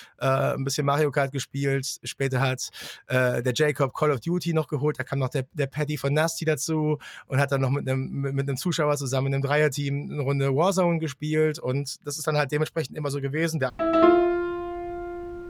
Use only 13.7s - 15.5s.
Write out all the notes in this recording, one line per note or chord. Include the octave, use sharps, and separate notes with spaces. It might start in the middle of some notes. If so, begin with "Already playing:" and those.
E4
E4
F4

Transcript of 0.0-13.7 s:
äh, ein bisschen Mario Kart gespielt, später hat äh, der Jacob Call of Duty noch geholt, da kam noch der, der Paddy von Nasty dazu und hat dann noch mit einem, mit, mit einem Zuschauer zusammen in einem Dreierteam eine Runde Warzone gespielt und das ist dann halt dementsprechend immer so gewesen, der